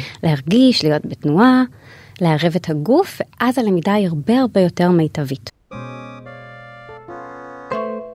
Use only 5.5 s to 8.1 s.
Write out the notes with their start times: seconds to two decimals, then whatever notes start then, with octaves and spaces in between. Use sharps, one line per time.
5.71 B2 G#3 C#4 C5 D6 D#6
6.26 C#5 D5 F5
6.89 A4
7.08 B3 C#4 F4
7.72 A3 B4 C5 E5 C#6